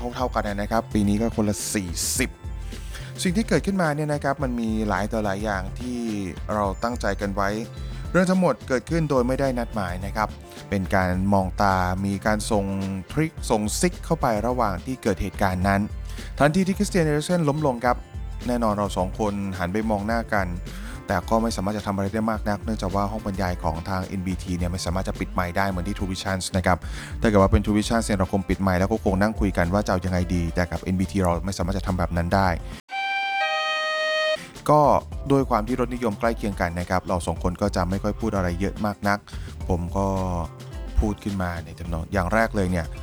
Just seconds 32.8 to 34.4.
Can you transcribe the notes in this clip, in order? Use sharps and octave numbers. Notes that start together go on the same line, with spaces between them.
G5
D#5